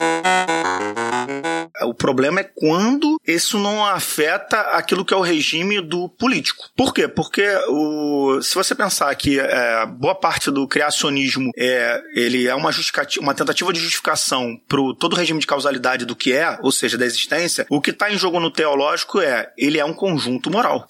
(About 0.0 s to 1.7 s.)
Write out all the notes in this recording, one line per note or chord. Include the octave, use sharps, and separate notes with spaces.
E3
F#3
E3
F#2
G#2
A#2
B2
C#3
E3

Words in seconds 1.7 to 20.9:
O problema é quando isso não afeta aquilo que é o regime do político. Por quê? Porque o, se você pensar que é, boa parte do criacionismo é, ele é uma, uma tentativa de justificação para todo o regime de causalidade do que é, ou seja, da existência, o que está em jogo no teológico é ele é um conjunto moral.